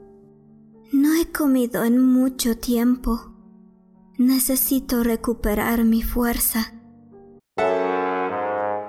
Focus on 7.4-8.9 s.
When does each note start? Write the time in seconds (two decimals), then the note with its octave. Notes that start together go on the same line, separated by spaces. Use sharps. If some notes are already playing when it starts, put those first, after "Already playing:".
7.58 F#2 A4 E5 F#5
8.29 G#2